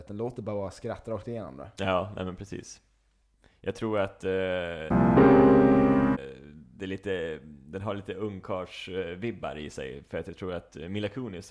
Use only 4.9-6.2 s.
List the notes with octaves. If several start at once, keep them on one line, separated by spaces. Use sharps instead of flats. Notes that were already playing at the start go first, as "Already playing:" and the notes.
Already playing: C2 A#2 F3
C#3 G#3 C4 G4 A#4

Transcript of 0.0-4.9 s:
Att den låter bara vara skratt rakt igenom det. Ja, nej men precis. Jag tror att eh,